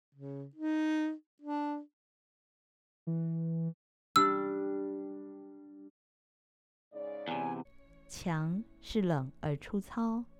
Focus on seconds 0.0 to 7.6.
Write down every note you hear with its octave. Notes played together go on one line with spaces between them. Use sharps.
C#3
D#4
D4
E3
G3 D4 E6
G#2 C#3 D5
E2 C3 G#5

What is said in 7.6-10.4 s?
墙是冷而粗糙、